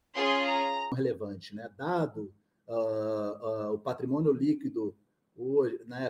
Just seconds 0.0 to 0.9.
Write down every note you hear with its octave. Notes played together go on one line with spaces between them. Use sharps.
C#4 F4 G#4 C6
A#5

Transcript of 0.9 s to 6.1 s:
relevante. Né? Dado uh, uh, o patrimônio líquido né,